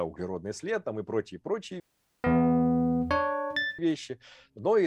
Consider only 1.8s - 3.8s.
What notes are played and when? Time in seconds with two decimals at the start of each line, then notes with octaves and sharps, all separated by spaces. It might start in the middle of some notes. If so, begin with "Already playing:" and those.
2.24 E2 B3
3.11 D4 C#5
3.56 A6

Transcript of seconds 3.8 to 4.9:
вещи. Но и